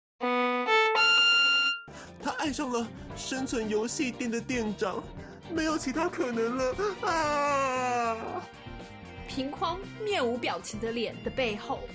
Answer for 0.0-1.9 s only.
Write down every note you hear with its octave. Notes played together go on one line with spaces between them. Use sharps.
B3
A4
F6